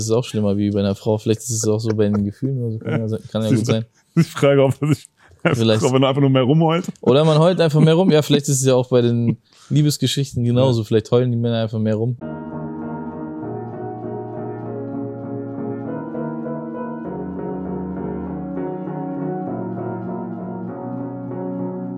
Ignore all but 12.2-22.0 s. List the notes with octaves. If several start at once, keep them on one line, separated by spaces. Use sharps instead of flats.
E2 D#3 A#3 D#4
E2 D#3 A#3 D#4
E2 D#3 A#3 D#4
E2 D#3 A#3 D#4
A#2 G#3 D#4 F#4
A#2 G#3 D#4 F#4
A#2 G#3 D#4 F#4
A#2 G#3 D#4 F#4
A#2 G#3 C#4
A#2 G#3 C#4
A#2 G#3 C#4
A#2 G#3 C#4
D#3 A#3 E4 B4
D#3 A#3 E4 B4
D#3 A#3 E4 B4
D#3 A#3 E4 B4
D#2 C#3 F#3
D#2 C#3 F#3
D#2 C#3 F#3
D#2 C#3 F#3
D#3 F#3 C#4 F#4
D#3 F#3 C#4 F#4
D#3 F#3 C#4 F#4
D#3 F#3 C#4 F#4
A#2 F#3 A#3 E4
A#2 F#3 A#3 E4
A#2 F#3 A#3 E4
A#2 F#3 A#3 E4
B2 F#3 C#4
B2 F#3 C#4
B2 F#3 C#4
B2 F#3 C#4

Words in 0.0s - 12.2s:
es auch schlimmer wie bei einer Frau. Vielleicht ist es auch so bei den Gefühlen oder so. Kann ja, kann ja gut sein. Ich frage, ob er sich, Vielleicht. ob er einfach nur mehr rumheult. Oder man heult einfach mehr rum. Ja, vielleicht ist es ja auch bei den Liebesgeschichten genauso. Vielleicht heulen die Männer einfach mehr rum.